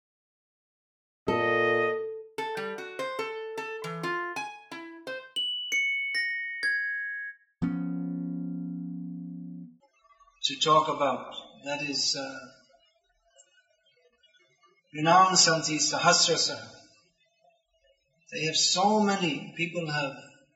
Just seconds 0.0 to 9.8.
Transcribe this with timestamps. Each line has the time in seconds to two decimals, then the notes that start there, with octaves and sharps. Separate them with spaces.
1.28 A#2 A4 D#5
2.38 A4
2.57 G3
2.78 F#4
2.99 C5
3.19 A4
3.57 A4
3.84 E3
4.03 F4
4.36 G#5
4.71 E4
5.07 C5
5.36 F#7
5.72 C#7
6.15 A#6
6.63 G#6
7.62 F3 B3 C#4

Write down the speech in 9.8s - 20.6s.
to talk about. That is uh, Rinam Santi Sahasrasa. They have so many, people have